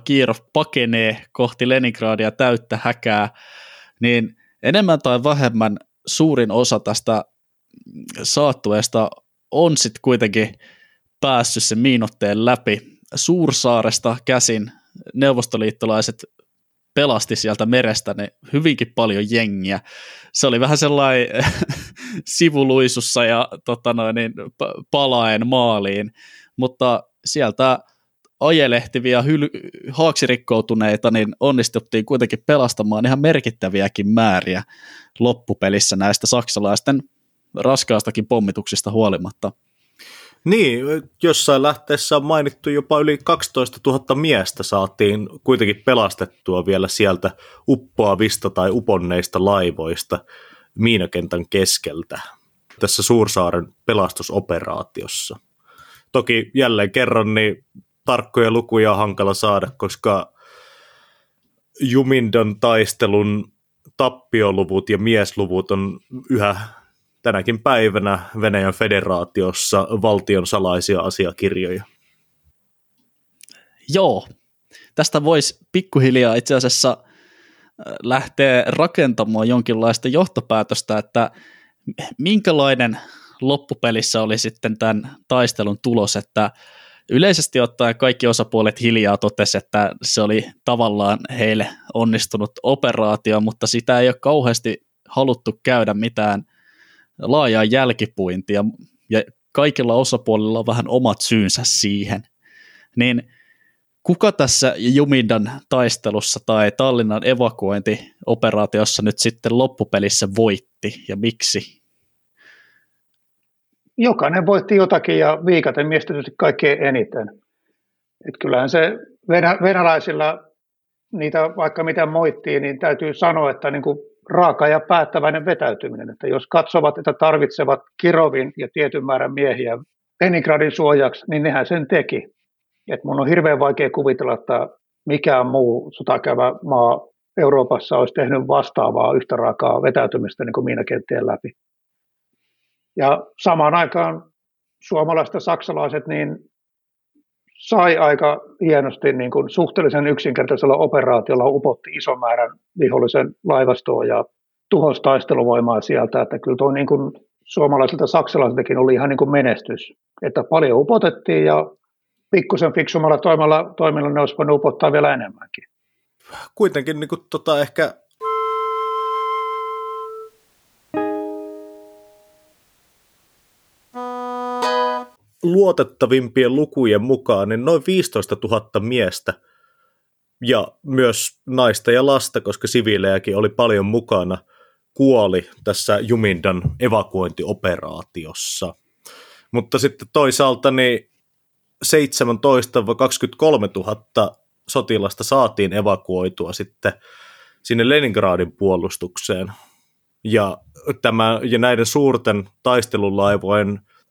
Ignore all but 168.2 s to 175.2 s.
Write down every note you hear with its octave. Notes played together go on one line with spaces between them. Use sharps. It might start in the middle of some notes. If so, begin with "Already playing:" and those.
A4 C6 E6
D#4 G#4
B3
B4 D#5 G#5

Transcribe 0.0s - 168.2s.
Kiirov pakenee kohti Leningradia täyttä häkää, niin enemmän tai vähemmän suurin osa tästä saattueesta on sitten kuitenkin päässyt sen miinotteen läpi. Suursaaresta käsin neuvostoliittolaiset pelasti sieltä merestä ne hyvinkin paljon jengiä. Se oli vähän sellainen sivuluisussa ja tota noin, niin, palaen maaliin, mutta sieltä ajelehtivia hyl- haaksirikkoutuneita, niin onnistuttiin kuitenkin pelastamaan ihan merkittäviäkin määriä loppupelissä näistä saksalaisten raskaastakin pommituksista huolimatta. Niin, jossain lähteessä on mainittu jopa yli 12 000 miestä saatiin kuitenkin pelastettua vielä sieltä uppoavista tai uponneista laivoista miinakentän keskeltä tässä Suursaaren pelastusoperaatiossa. Toki jälleen kerran niin tarkkoja lukuja on hankala saada, koska Jumindon taistelun tappioluvut ja miesluvut on yhä tänäkin päivänä Venäjän federaatiossa valtion salaisia asiakirjoja. Joo, tästä voisi pikkuhiljaa itse asiassa äh, lähteä rakentamaan jonkinlaista johtopäätöstä, että minkälainen loppupelissä oli sitten tämän taistelun tulos, että yleisesti ottaen kaikki osapuolet hiljaa totesi, että se oli tavallaan heille onnistunut operaatio, mutta sitä ei ole kauheasti haluttu käydä mitään– laajaa jälkipuintia ja kaikilla osapuolilla on vähän omat syynsä siihen. Niin kuka tässä Jumindan taistelussa tai Tallinnan evakuointioperaatiossa nyt sitten loppupelissä voitti ja miksi? Jokainen voitti jotakin ja viikaten mies tietysti kaikkein eniten. Et kyllähän se venäläisillä niitä vaikka mitä moittiin, niin täytyy sanoa, että niin kuin raaka ja päättäväinen vetäytyminen. Että jos katsovat, että tarvitsevat Kirovin ja tietyn määrän miehiä Leningradin suojaksi, niin nehän sen teki. Et mun on hirveän vaikea kuvitella, että mikään muu sotakäyvä maa Euroopassa olisi tehnyt vastaavaa yhtä raakaa vetäytymistä niin kuin miinakenttien läpi. Ja samaan aikaan suomalaiset ja saksalaiset niin sai aika hienosti niin kuin suhteellisen yksinkertaisella operaatiolla upotti ison määrän vihollisen laivastoa ja tuhosi taisteluvoimaa sieltä, että kyllä tuo niin kuin suomalaisilta saksalaisiltakin oli ihan niin kuin menestys, että paljon upotettiin ja pikkusen fiksumalla toimella, toimilla ne olisi voinut upottaa vielä enemmänkin. Kuitenkin niin kuin, tota, ehkä